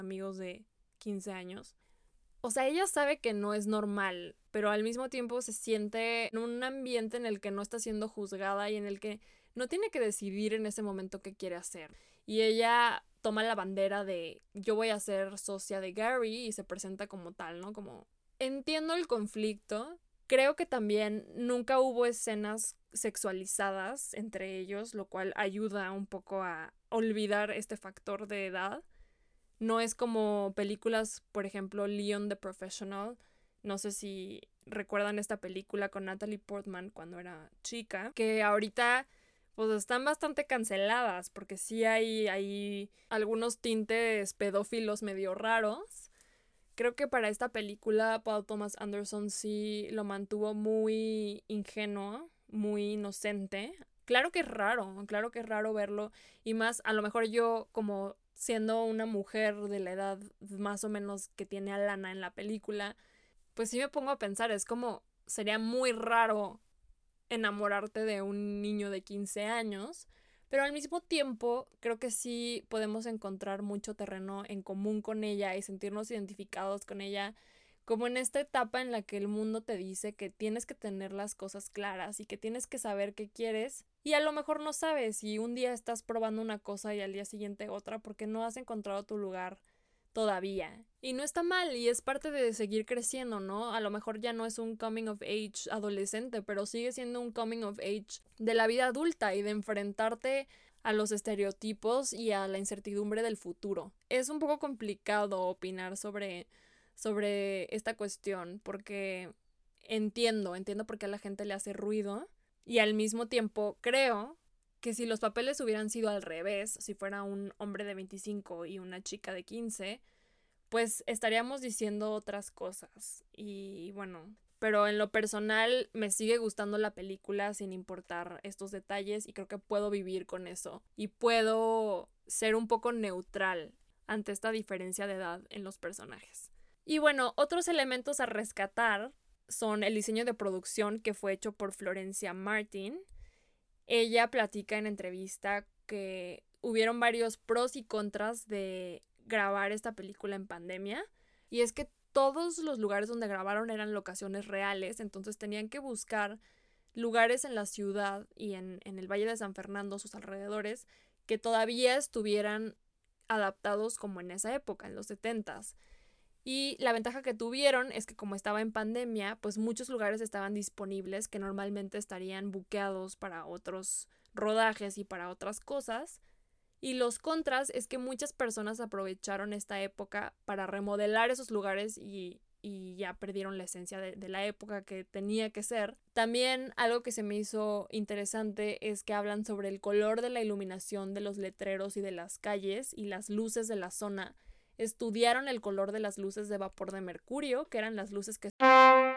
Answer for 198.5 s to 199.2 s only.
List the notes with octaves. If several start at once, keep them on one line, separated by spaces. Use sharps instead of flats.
C4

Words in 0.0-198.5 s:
amigos de 15 años. O sea, ella sabe que no es normal, pero al mismo tiempo se siente en un ambiente en el que no está siendo juzgada y en el que no tiene que decidir en ese momento qué quiere hacer. Y ella toma la bandera de yo voy a ser socia de Gary y se presenta como tal, ¿no? Como entiendo el conflicto. Creo que también nunca hubo escenas sexualizadas entre ellos, lo cual ayuda un poco a olvidar este factor de edad. No es como películas, por ejemplo, Leon the Professional. No sé si recuerdan esta película con Natalie Portman cuando era chica, que ahorita pues están bastante canceladas porque sí hay, hay algunos tintes pedófilos medio raros. Creo que para esta película Paul Thomas Anderson sí lo mantuvo muy ingenuo, muy inocente. Claro que es raro, claro que es raro verlo y más a lo mejor yo como siendo una mujer de la edad más o menos que tiene a Lana en la película, pues sí me pongo a pensar, es como sería muy raro enamorarte de un niño de 15 años, pero al mismo tiempo creo que sí podemos encontrar mucho terreno en común con ella y sentirnos identificados con ella, como en esta etapa en la que el mundo te dice que tienes que tener las cosas claras y que tienes que saber qué quieres y a lo mejor no sabes y un día estás probando una cosa y al día siguiente otra porque no has encontrado tu lugar todavía. Y no está mal y es parte de seguir creciendo, ¿no? A lo mejor ya no es un coming of age adolescente, pero sigue siendo un coming of age de la vida adulta y de enfrentarte a los estereotipos y a la incertidumbre del futuro. Es un poco complicado opinar sobre, sobre esta cuestión porque entiendo, entiendo por qué a la gente le hace ruido y al mismo tiempo creo que si los papeles hubieran sido al revés, si fuera un hombre de 25 y una chica de 15, pues estaríamos diciendo otras cosas. Y bueno, pero en lo personal me sigue gustando la película sin importar estos detalles y creo que puedo vivir con eso. Y puedo ser un poco neutral ante esta diferencia de edad en los personajes. Y bueno, otros elementos a rescatar son el diseño de producción que fue hecho por Florencia Martin, ella platica en entrevista que hubieron varios pros y contras de grabar esta película en pandemia. Y es que todos los lugares donde grabaron eran locaciones reales, entonces tenían que buscar lugares en la ciudad y en, en el Valle de San Fernando, sus alrededores, que todavía estuvieran adaptados como en esa época, en los setentas. Y la ventaja que tuvieron es que como estaba en pandemia, pues muchos lugares estaban disponibles que normalmente estarían buqueados para otros rodajes y para otras cosas. Y los contras es que muchas personas aprovecharon esta época para remodelar esos lugares y, y ya perdieron la esencia de, de, la época que tenía que ser. También algo que se me hizo interesante es que hablan sobre el color de la iluminación de los letreros y de las calles y las luces de la zona estudiaron el color de las luces de vapor de mercurio, que eran las luces que